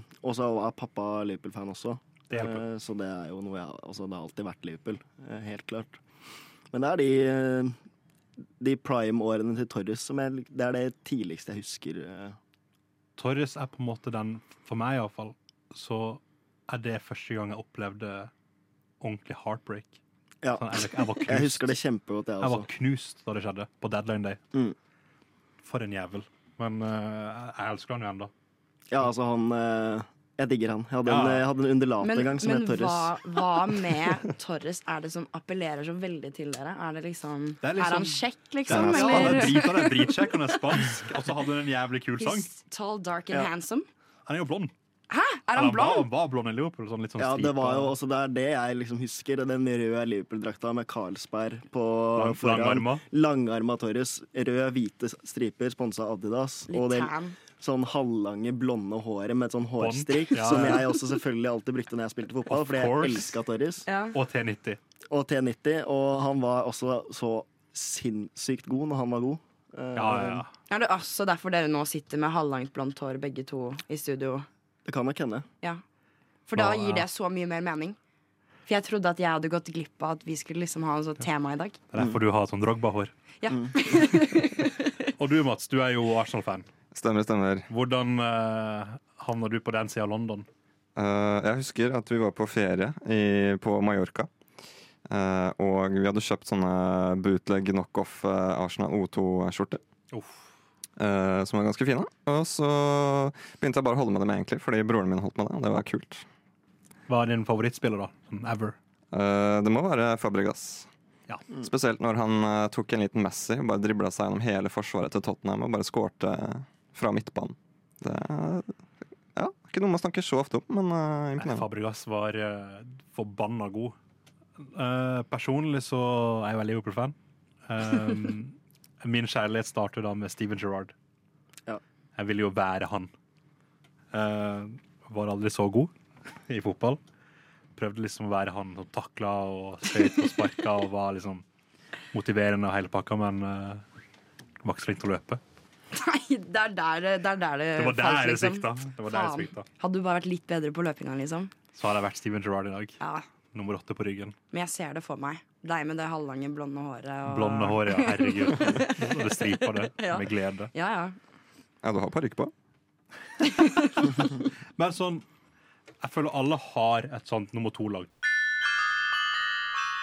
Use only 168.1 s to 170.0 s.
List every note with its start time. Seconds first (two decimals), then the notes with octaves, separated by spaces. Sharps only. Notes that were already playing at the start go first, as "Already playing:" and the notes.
168.23 F#6 A6 C7
168.61 D6 F6 F#6 G#6 G7
168.78 D#6
169.13 D6 F#7 G7
169.34 D#6 A6 A#6
169.74 C#6 E6 G6 E7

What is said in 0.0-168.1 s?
og så er pappa Liverpool-fan også. Det. Eh, så det er jo noe jeg Altså, det har alltid vært Liverpool. eh, helt klart. Men det er de eh, de prime-årene til Torres som jeg, det er det tidligste jeg husker. eh. Torres er på en måte den, for meg iallfall, så er det første gang jeg opplevde ordentlig heartbreak. Ja. Sånn, jeg, jeg var knust. Jeg husker det kjempegodt, jeg Jeg var knust da det skjedde, på deadline day. Mm. For en jævel. Men uh, jeg elsker han jo ennå. Ja, altså han uh, Jeg digger han. Jeg hadde en, Ja. jeg hadde en undulat Men, en gang som men het Torres. hva, hva med Torres er det som appellerer så veldig til dere? Er det liksom Det er Er, liksom- han kjekk, Ja, liksom? han er eller? drit, han er dritkjekk, han er spansk, og så hadde han en jævlig kul sang. He's tall, dark and Ja. handsome. Han er jo blond. Hæ? Er han var, blond? han var blond i Liverpool. Sånn litt sånn Ja, det var jo også det er det jeg liksom husker. Den røde Liverpool-drakta med Carlsberg på Lang- foran. langarma. Langarma Torres. Rød, hvite striper, sponsa Adidas. Litt og det tan. sånn halvlange, blonde håret med et sånn hårstrikk, Ja, som jeg også selvfølgelig alltid brukte når jeg spilte fotball, fordi jeg elska Torres. Ja. Og T90. Og T90. Og han var også så sinnssykt god når han var god. Ja, ja, ja. Er det også derfor dere nå sitter med halvlangt blondt hår begge to i studio? Det kan nok hende. Ja. For da gir det så mye mer mening. For jeg trodde at jeg hadde gått glipp av at vi skulle liksom ha en sånn tema i dag. Det er derfor du har sånn Drogba-hår. Ja. Og du, Mats, du er jo Arsenal-fan. Stemmer, stemmer. Hvordan uh, havna du på den sida av London? Eh, jeg husker at vi var på ferie i, på Mallorca. Eh, og vi hadde kjøpt sånne bootleg knockoff eh, Arsenal O2-skjorter. Uff. Eh, som var ganske fine. Og så begynte jeg bare å holde med dem, egentlig, fordi broren min holdt med det. Og det var kult. Hva er din favorittspiller, da? Sånn ever? Eh, det må være Fabregas. Ja. Spesielt når han eh, tok en liten Messi og bare dribla seg gjennom hele forsvaret til Tottenham og bare skårte fra midtbanen. Det er ja, ikke noe man snakker så ofte om, men uh, imponerende. Fabregas var uh, forbanna god. Eh, personlig så er jeg veldig Liverpool-fan. Um, min kjærlighet starter da med Steven Gerrard. Ja. Jeg ville jo være han. Uh, var aldri så god i fotball. Prøvde liksom å være han som takla og skøyt og sparka og var liksom motiverende og hele pakka, men uh, var ikke så flink til å løpe. Nei, det er der det, det, er der det, Det var der falt, det liksom. svikta. Det var der det svikta. Hadde du bare vært litt bedre på løpinga, liksom. Så hadde jeg vært Steven Gerrard i dag. Ja. Nummer åtte på ryggen. Men jeg ser det for meg. Deg med det halvlange, blonde håret. Og... Blonde håret, ja. Herregud. Og det striper det Ja. med glede. Ja, ja. Ja, du har parykk på? Men sånn Jeg føler alle har et sånt nummer to-lag.